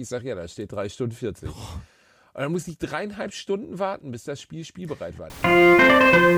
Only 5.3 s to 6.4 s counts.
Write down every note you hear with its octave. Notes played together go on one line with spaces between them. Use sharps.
F3 F4
A3 C4 C5
D5
C5
F3 C5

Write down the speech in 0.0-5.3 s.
Ich sag, ja, da steht drei Stunden 40. Und dann musste ich dreieinhalb Stunden warten, bis das Spiel spielbereit war.